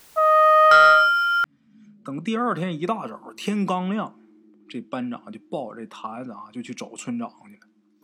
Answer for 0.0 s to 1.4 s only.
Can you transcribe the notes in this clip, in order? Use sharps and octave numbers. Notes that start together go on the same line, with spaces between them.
D#5
F6